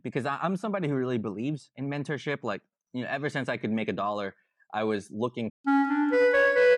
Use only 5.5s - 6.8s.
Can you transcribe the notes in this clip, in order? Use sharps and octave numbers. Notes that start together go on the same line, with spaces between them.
C#4
D4
B4
C#5
B4